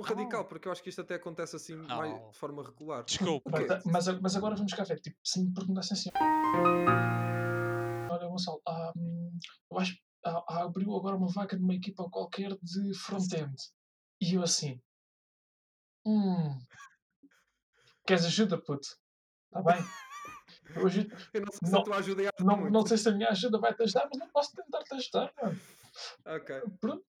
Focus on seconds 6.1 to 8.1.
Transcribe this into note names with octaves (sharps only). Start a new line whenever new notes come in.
G5
D#4 A#5
C6
F3
D#6
A#2 D#6